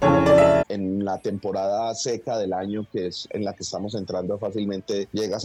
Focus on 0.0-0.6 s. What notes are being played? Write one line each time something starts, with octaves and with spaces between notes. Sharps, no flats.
F2 C#3 E3 C#5
C#5
D5
E5